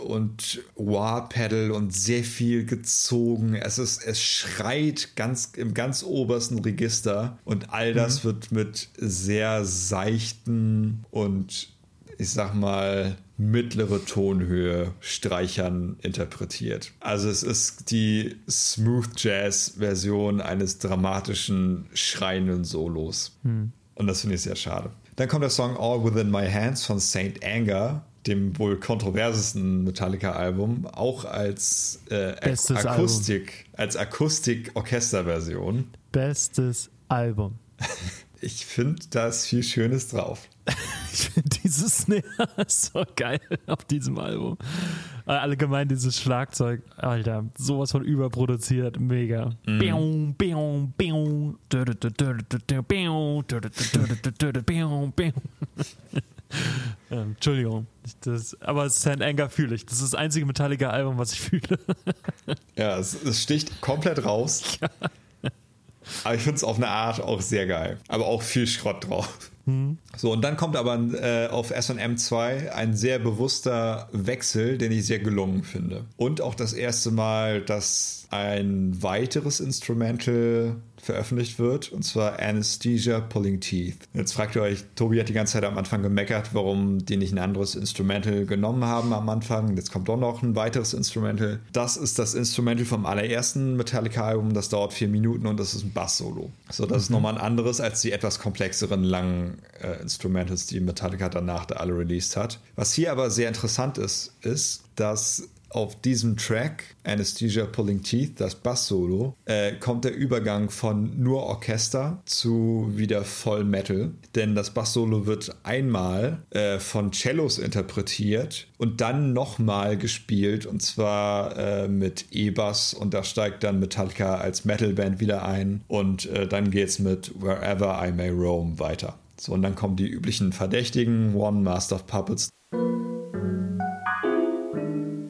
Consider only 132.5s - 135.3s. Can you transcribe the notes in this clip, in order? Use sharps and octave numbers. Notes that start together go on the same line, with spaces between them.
F3 A#3 B4
G2 F#3 G#3
F#5
A#5 C6 D6 D#6 F#6 G#6
C4 E4 F4 G#4
D#3 G#3 D4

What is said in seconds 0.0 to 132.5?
und Wah-Pedal und sehr viel gezogen. Es ist, es schreit ganz im ganz obersten Register und all das mhm. wird mit sehr seichten und ich sag mal, mittlere Tonhöhe Streichern interpretiert. Also es ist die Smooth Jazz Version eines dramatischen, schreienden Solos. Hm. Und das finde ich sehr schade. Dann kommt der Song All Within My Hands von Saint Anger, dem wohl kontroversesten Metallica-Album, auch als äh, Akustik, Album. als Akustik-Orchesterversion. Bestes Album. Ich finde, da ist viel Schönes drauf. ich finde dieses Snare so geil auf diesem Album. Äh, allgemein dieses Schlagzeug, Alter, sowas von überproduziert, mega. Entschuldigung, das, aber Sand Anger fühle ich. Das ist das einzige Metallica-Album, was ich fühle. ja, es, es sticht komplett raus. Ja. Aber ich finde es auf eine Art auch sehr geil. Aber auch viel Schrott drauf. Mhm. So, und dann kommt aber äh, auf SM2 ein sehr bewusster Wechsel, den ich sehr gelungen finde. Und auch das erste Mal, dass ein weiteres Instrumental veröffentlicht wird, und zwar Anesthesia Pulling Teeth. Jetzt fragt ihr euch, Tobi hat die ganze Zeit am Anfang gemeckert, warum die nicht ein anderes Instrumental genommen haben am Anfang. Jetzt kommt doch noch ein weiteres Instrumental. Das ist das Instrumental vom allerersten Metallica-Album, das dauert vier Minuten und das ist ein Bass-Solo. So, das ist nochmal ein anderes als die etwas komplexeren langen äh, Instrumentals, die Metallica danach da alle released hat. Was hier aber sehr interessant ist, ist, dass auf diesem Track, Anesthesia Pulling Teeth, das Bass-Solo, äh, kommt der Übergang von nur Orchester zu wieder voll Metal. Denn das Bass-Solo wird einmal äh, von Cellos interpretiert und dann nochmal gespielt und zwar äh, mit E-Bass und da steigt dann Metallica als Metalband wieder ein und äh, dann geht's mit Wherever I May Roam weiter. So, und dann kommen die üblichen Verdächtigen, One, Master of Puppets,